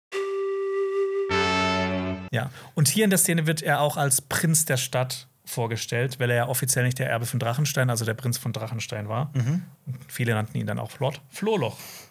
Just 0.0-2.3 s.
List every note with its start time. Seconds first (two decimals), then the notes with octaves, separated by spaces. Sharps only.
0.13 G4
1.31 F#2 A4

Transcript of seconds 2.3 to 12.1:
Ja. Und hier in der Szene wird er auch als Prinz der Stadt vorgestellt, weil er ja offiziell nicht der Erbe von Drachenstein, also der Prinz von Drachenstein war. Mhm. Viele nannten ihn dann auch Lord Flohloch.